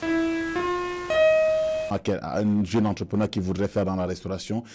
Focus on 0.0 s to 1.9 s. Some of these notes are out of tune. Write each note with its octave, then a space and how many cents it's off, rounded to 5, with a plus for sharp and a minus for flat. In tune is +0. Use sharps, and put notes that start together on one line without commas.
E4 -5
F4 +30
D#5 +20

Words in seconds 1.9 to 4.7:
à, quel- à un jeune entrepreneur qui voudrait faire dans la restauration